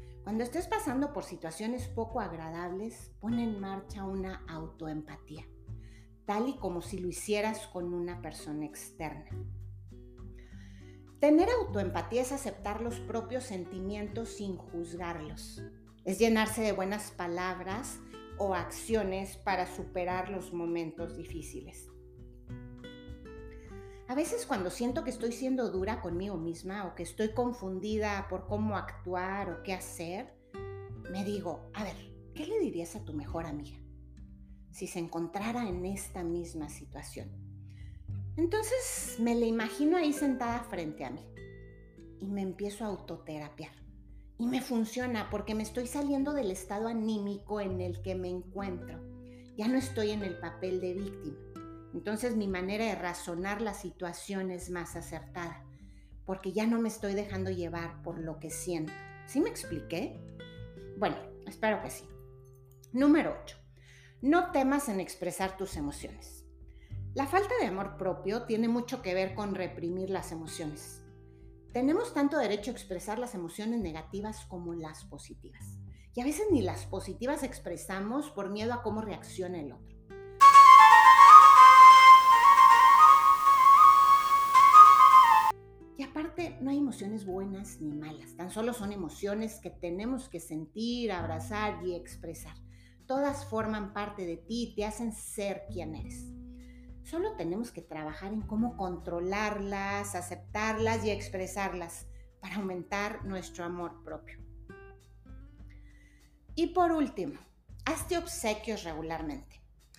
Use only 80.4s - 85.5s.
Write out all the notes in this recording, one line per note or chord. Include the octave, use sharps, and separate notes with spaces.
C#6
C#6
C6
A5
A#5
C6
C#6
D#6
C#6
C6
A#5
C#6
C6
A#5
C6
C#6
D#6
C#6
C#6
C6
C#6
D#6
C#6
C6
C#6
D#6
C#6
C6
C6
A#5
A5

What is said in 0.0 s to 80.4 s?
Cuando estés pasando por situaciones poco agradables, pon en marcha una autoempatía tal y como si lo hicieras con una persona externa. Tener autoempatía es aceptar los propios sentimientos sin juzgarlos. Es llenarse de buenas palabras o acciones para superar los momentos difíciles. A veces cuando siento que estoy siendo dura conmigo misma o que estoy confundida por cómo actuar o qué hacer, me digo, a ver, ¿qué le dirías a tu mejor amiga? Si se encontrara en esta misma situación. Entonces me la imagino ahí sentada frente a mí y me empiezo a autoterapiar. Y me funciona porque me estoy saliendo del estado anímico en el que me encuentro. Ya no estoy en el papel de víctima. Entonces mi manera de razonar la situación es más acertada, porque ya no me estoy dejando llevar por lo que siento. ¿Sí me expliqué? Bueno, espero que sí. Número 8. No temas en expresar tus emociones. La falta de amor propio tiene mucho que ver con reprimir las emociones. Tenemos tanto derecho a expresar las emociones negativas como las positivas. Y a veces ni las positivas expresamos por miedo a cómo reacciona el otro.